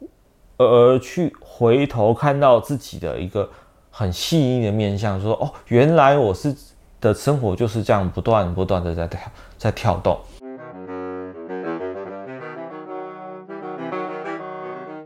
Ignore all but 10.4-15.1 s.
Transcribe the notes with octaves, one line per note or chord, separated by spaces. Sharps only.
C3
B2 D#3
F#2
F#2
E2
F#2
E2
F#2
G2
F#2
G2
C3
B2 D#3
C3 E3
D#3 F#3
D#3 F#3
E3 G3
D#3 F#3
C3 E3
D#3 F#3
D#3 F#3
E3 G3
D#3 F#3
B2
C3
D#3